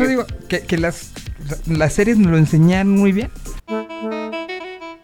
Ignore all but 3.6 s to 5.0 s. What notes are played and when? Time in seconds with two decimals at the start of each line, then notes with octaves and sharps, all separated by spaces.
3.68 A3 E4
3.90 E4
4.01 A3
4.11 D#4
4.32 E4
4.49 F#4
4.60 E4
4.64 F#4
4.81 E4